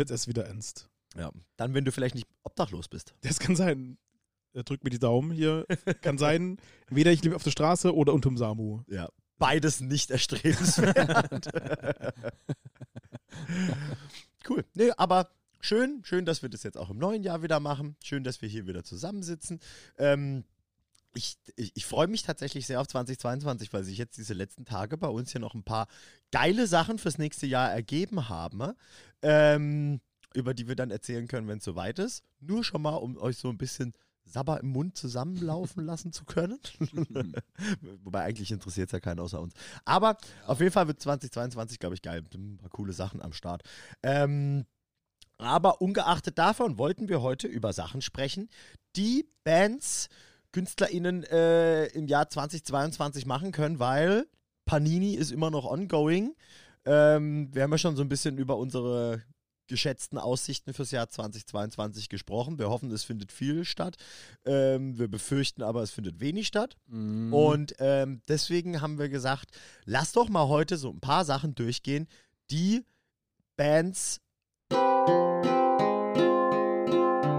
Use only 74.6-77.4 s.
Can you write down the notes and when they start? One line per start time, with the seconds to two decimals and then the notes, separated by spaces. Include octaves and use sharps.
74.71 C4 G4 B4
75.07 F3
75.43 C4 G4 B4
75.79 G#3
76.15 C4 F4
76.52 G#3
76.87 C4 F4
77.23 D3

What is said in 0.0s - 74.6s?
wird es wieder ernst. ja. Dann, wenn du vielleicht nicht obdachlos bist. Das kann sein. Er drückt mir die Daumen hier. Kann sein, entweder ich lebe auf der Straße oder unterm Samu. Ja. Beides nicht erstrebenswert. cool. Nee, aber schön, schön, dass wir das jetzt auch im neuen Jahr wieder machen. Schön, dass wir hier wieder zusammensitzen. Ähm, ich, ich, ich freue mich tatsächlich sehr auf 2022, weil sich jetzt diese letzten Tage bei uns hier noch ein paar geile Sachen fürs nächste Jahr ergeben haben, ähm, über die wir dann erzählen können, wenn es soweit ist. Nur schon mal, um euch so ein bisschen Sabber im Mund zusammenlaufen lassen zu können. Wobei eigentlich interessiert es ja keinen außer uns. Aber auf jeden Fall wird 2022, glaube ich, geil. Ein paar coole Sachen am Start. Ähm, aber ungeachtet davon wollten wir heute über Sachen sprechen, die Bands, KünstlerInnen äh, im Jahr 2022 machen können, weil Panini ist immer noch ongoing. Ähm, wir haben ja schon so ein bisschen über unsere geschätzten Aussichten fürs Jahr 2022 gesprochen. Wir hoffen, es findet viel statt. Ähm, wir befürchten aber, es findet wenig statt. Mhm. Und ähm, deswegen haben wir gesagt, lass doch mal heute so ein paar Sachen durchgehen, die Bands